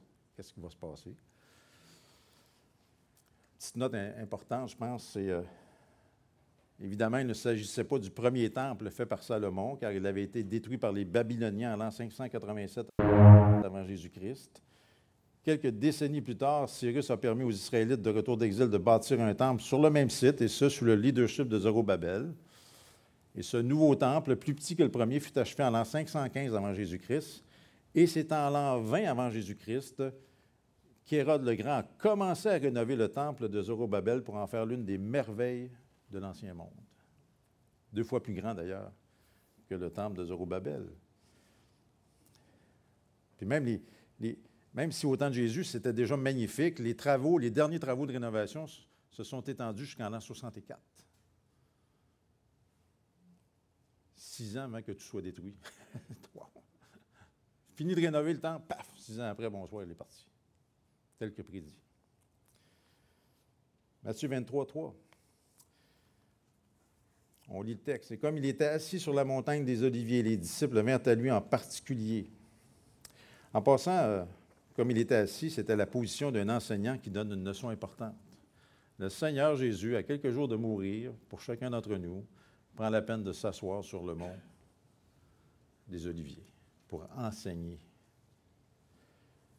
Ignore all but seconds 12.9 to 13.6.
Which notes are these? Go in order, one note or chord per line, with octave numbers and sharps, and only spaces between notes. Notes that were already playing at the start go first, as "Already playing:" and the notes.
G#2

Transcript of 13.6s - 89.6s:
avant Jésus-Christ. Quelques décennies plus tard, Cyrus a permis aux Israélites de retour d'exil de bâtir un temple sur le même site, et ce, sous le leadership de Zorobabel. Et ce nouveau temple, plus petit que le premier, fut achevé en l'an 515 avant Jésus-Christ. Et c'est en l'an 20 avant Jésus-Christ qu'Hérode le Grand a commencé à rénover le temple de Zorobabel pour en faire l'une des merveilles de l'Ancien Monde. Deux fois plus grand d'ailleurs que le temple de Zorobabel. Puis même, les, même si au temps de Jésus, c'était déjà magnifique, les travaux, les derniers travaux de rénovation se sont étendus jusqu'en l'an 64. six ans avant que tout soit détruit. Fini de rénover le temple, paf, six ans après, bonsoir, il est parti. Tel que prédit. Matthieu 23, 3. On lit le texte. Et comme il était assis sur la montagne des Oliviers, les disciples vinrent à lui en particulier. En passant, euh, comme il était assis, c'était la position d'un enseignant qui donne une leçon importante. Le Seigneur Jésus, à quelques jours de mourir, pour chacun d'entre nous, prend la peine de s'asseoir sur le mont des Oliviers pour enseigner.